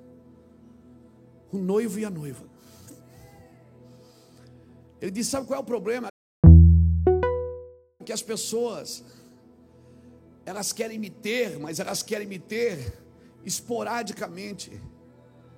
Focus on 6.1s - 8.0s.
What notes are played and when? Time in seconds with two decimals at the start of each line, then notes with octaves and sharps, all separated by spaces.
6.44 E2 E3
7.07 F#4
7.23 B4